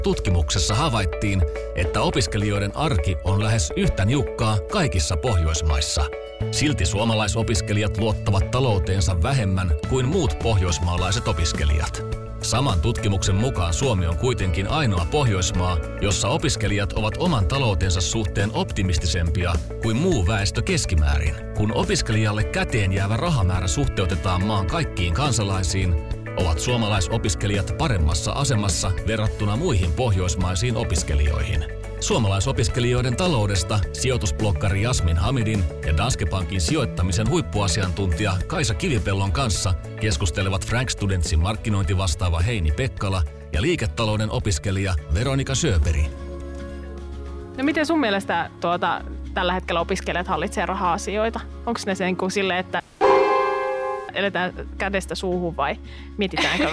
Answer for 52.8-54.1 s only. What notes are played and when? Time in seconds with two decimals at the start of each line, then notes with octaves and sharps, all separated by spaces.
53.01 G4 G#4 C5 C6